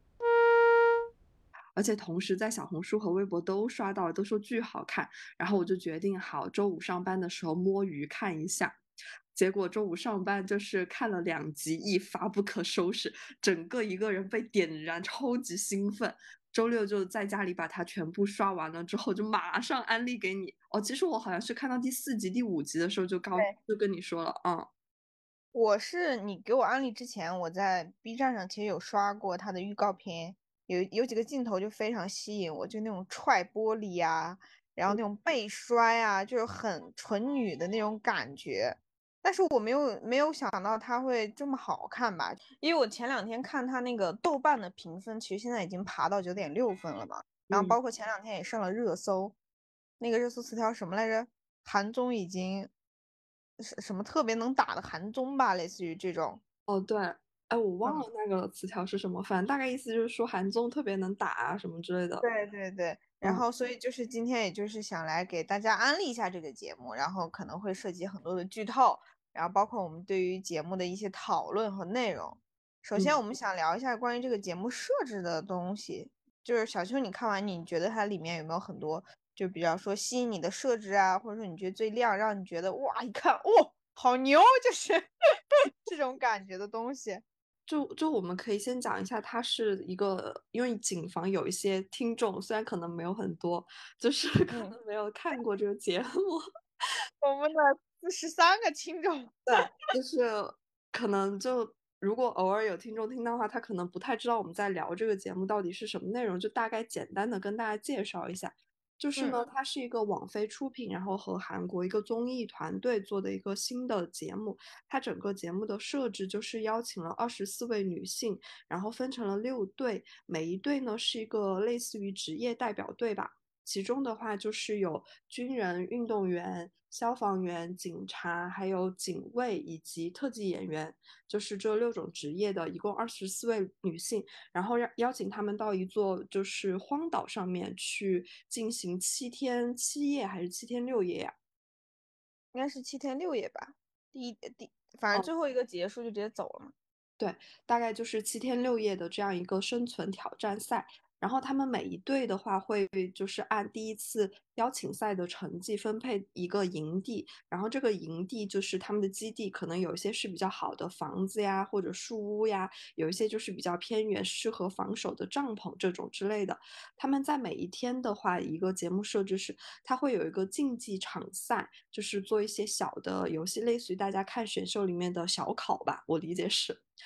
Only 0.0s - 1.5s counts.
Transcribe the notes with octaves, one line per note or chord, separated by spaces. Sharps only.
A#4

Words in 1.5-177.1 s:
而且同时在小红书和微博都刷到了，都说巨好看，然后我就决定好周五上班的时候摸鱼看一下，结果周五上班就是看了两集，一发不可收拾，整个一个人被点燃，超级兴奋。周六就在家里把它全部刷完了之后，就马上安利给你哦。其实我好像是看到第四集、第五集的时候就告就跟你说了，嗯，我是你给我安利之前，我在 B 站上其实有刷过它的预告片，有有几个镜头就非常吸引我，就那种踹玻璃啊，然后那种背摔啊，就是很纯女的那种感觉。但是我没有没有想到它会这么好看吧？因为我前两天看它那个豆瓣的评分，其实现在已经爬到九点六分了嘛。然后包括前两天也上了热搜，那个热搜词条什么来着？韩综已经什什么特别能打的韩综吧？类似于这种。哦，对，哎，我忘了那个词条是什么，反正大概意思就是说韩综特别能打啊什么之类的。对对对。然后所以就是今天也就是想来给大家安利一下这个节目，然后可能会涉及很多的剧透。然后包括我们对于节目的一些讨论和内容。首先，我们想聊一下关于这个节目设置的东西。就是小秋，你看完你觉得它里面有没有很多就比较说吸引你的设置啊，或者说你觉得最亮，让你觉得哇，一看哦，好牛，就是这种感觉的东西。就就我们可以先讲一下，它是一个，因为谨防有一些听众，虽然可能没有很多，就是可能没有看过这个节目，我们的。四十三个听众，对，就是可能就如果偶尔有听众听到的话，他可能不太知道我们在聊这个节目到底是什么内容，就大概简单的跟大家介绍一下。就是呢，它是一个网飞出品，然后和韩国一个综艺团队做的一个新的节目。它整个节目的设置就是邀请了二十四位女性，然后分成了六队，每一队呢是一个类似于职业代表队吧。其中的话就是有军人、运动员、消防员、警察，还有警卫以及特技演员，就是这六种职业的，一共二十四位女性，然后邀邀请他们到一座就是荒岛上面去进行七天七夜还是七天六夜呀？应该是七天六夜吧。第一第，反正最后一个结束就直接走了嘛。对，大概就是七天六夜的这样一个生存挑战赛。然后他们每一队的话会就是按第一次邀请赛的成绩分配一个营地，然后这个营地就是他们的基地，可能有一些是比较好的房子呀或者树屋呀，有一些就是比较偏远适合防守的帐篷这种之类的。他们在每一天的话，一个节目设置是，它会有一个竞技场赛，就是做一些小的游戏，类似于大家看选秀里面的小考吧，我理解是。